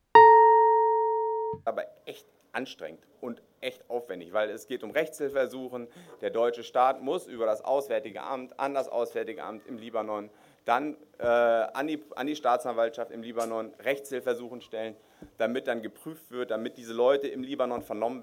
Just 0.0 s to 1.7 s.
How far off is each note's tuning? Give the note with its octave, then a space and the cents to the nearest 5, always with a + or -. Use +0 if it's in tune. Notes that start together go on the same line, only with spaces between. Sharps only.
A4 +0 A#5 +0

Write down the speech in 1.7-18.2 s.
aber echt anstrengend und echt aufwendig, weil es geht um Rechtshilfeersuchen. Der deutsche Staat muss über das Auswärtige Amt an das Auswärtige Amt im Libanon, dann äh, an, die, an die Staatsanwaltschaft im Libanon Rechtshilfeersuchen stellen damit dann geprüft wird, damit diese Leute im Libanon vernommen